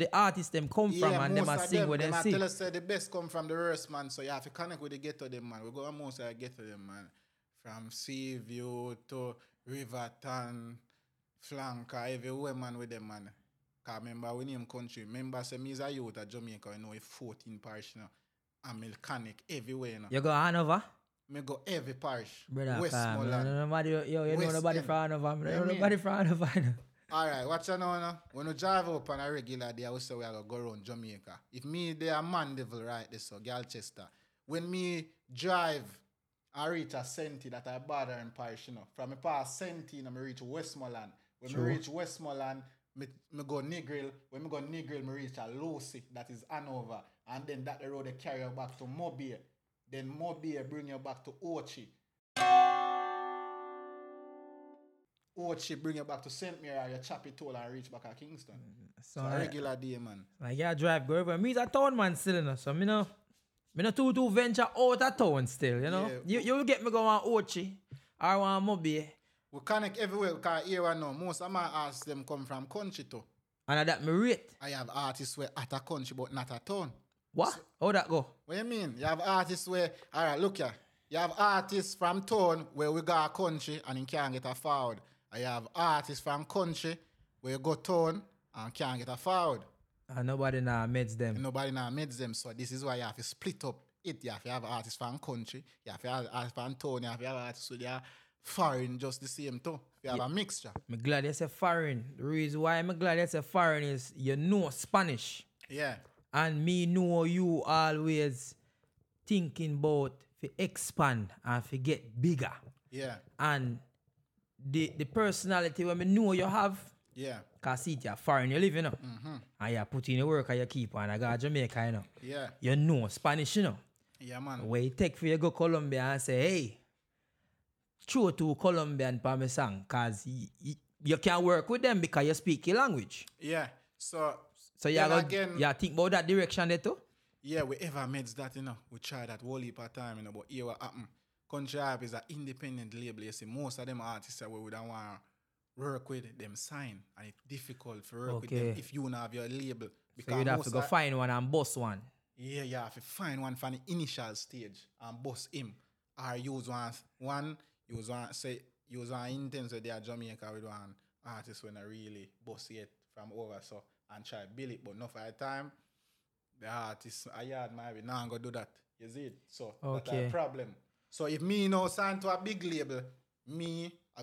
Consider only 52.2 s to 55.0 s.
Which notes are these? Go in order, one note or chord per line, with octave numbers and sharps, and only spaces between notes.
C4 D4 F#4